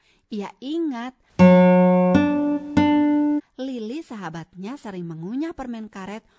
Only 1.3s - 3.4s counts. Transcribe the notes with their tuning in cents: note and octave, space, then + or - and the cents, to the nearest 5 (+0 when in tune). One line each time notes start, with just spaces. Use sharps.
F#3 -35
D4 -10
D4 +10